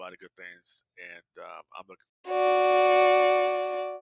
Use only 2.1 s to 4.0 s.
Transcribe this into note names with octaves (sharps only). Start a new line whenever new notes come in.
F#4 D5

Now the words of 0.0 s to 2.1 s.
lot of good things, and um, I'm looking